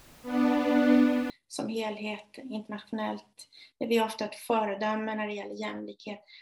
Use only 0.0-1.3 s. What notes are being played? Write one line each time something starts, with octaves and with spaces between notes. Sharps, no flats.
B3 D4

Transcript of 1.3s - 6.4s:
som helhet internationellt. Vi är ofta ett föredöme när det gäller jämlikhet